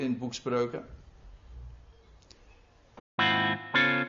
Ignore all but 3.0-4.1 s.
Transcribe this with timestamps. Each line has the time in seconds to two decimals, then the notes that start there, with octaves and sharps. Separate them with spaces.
3.19 D#2 G#2 C4 E4 F4 F#5
3.74 C#3 B3 C#4 F4 A4 C5